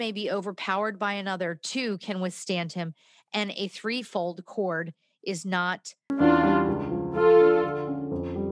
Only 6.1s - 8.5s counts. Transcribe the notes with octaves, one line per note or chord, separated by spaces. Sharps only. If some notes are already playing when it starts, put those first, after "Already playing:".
Already playing: C#4
E2 D4 F4
G3
C#2
F3
F3 F4 A4
D4
D3
C#4
F2
G3